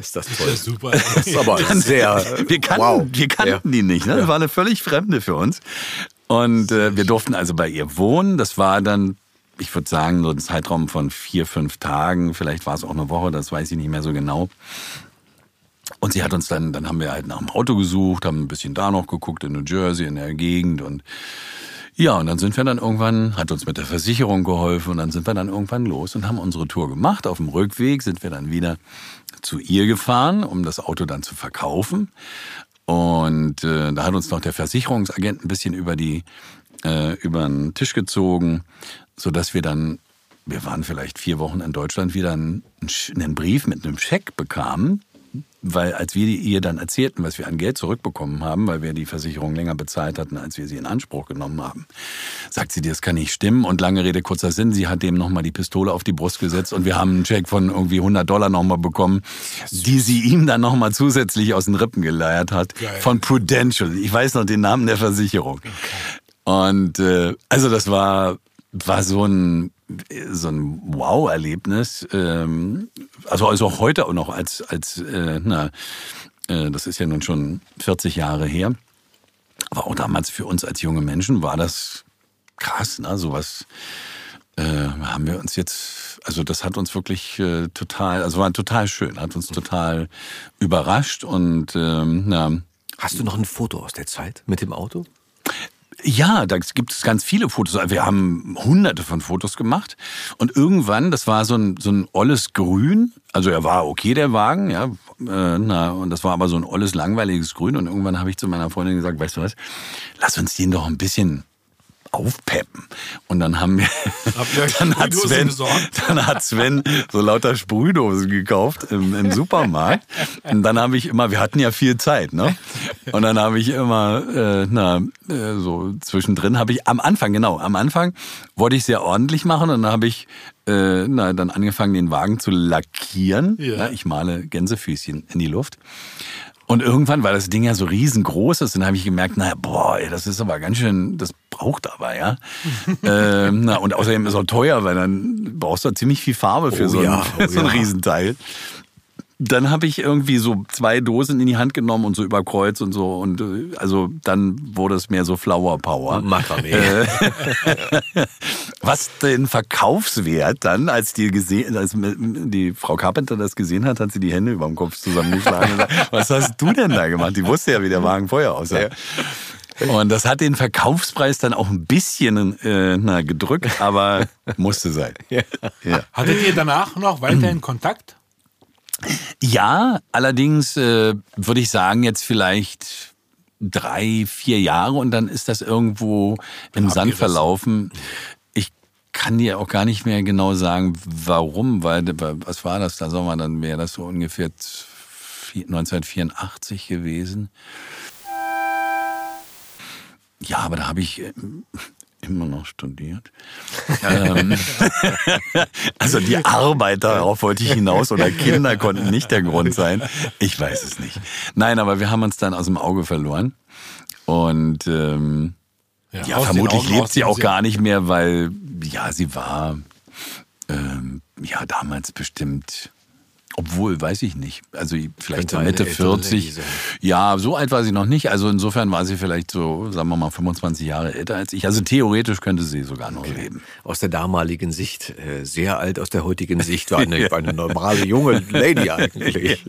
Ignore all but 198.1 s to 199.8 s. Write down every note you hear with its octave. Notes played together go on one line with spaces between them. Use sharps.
E4 G5